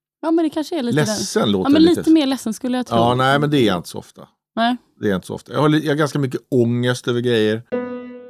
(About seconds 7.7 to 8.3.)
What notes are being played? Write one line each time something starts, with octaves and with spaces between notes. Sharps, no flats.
B3